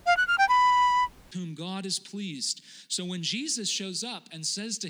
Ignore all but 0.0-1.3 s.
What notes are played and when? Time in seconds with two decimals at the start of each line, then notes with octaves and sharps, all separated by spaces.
0.06 F5
0.17 F#6
0.28 F6
0.38 G5
0.49 B5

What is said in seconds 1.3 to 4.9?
whom God is pleased. So when Jesus shows up and says to